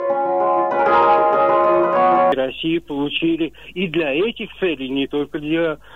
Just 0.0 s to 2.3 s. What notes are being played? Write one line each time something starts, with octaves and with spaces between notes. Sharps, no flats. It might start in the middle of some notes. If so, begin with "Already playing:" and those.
Already playing: F4 B4 C#5
C#4
F#3
G#3
F4
C#4 B4
A#4
G#3 G#4
A#4
G#3 G#4
F4 G#4
C#4 G#4
G#3 B4
F3 D#5
C#5
F4 B4
B3 C#5
F3 C#5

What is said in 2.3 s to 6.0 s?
России получили и для этих целей, не только для